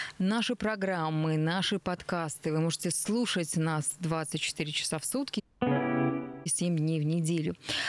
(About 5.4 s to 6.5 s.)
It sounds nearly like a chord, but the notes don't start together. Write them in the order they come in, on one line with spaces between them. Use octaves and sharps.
B3 C#3 C#4 E4 G4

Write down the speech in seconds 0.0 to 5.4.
наши программы, наши подкасты. Вы можете слушать нас 24 часа в сутки,